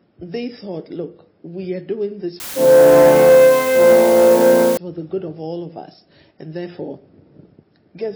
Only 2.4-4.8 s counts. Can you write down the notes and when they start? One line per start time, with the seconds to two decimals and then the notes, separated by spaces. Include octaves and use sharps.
2.56 D2 D3 F3 A3 C4 D4 C5
3.75 A#2 F3 A3
4.35 C4 C5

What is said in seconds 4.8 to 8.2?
for the good of all of us, and therefore get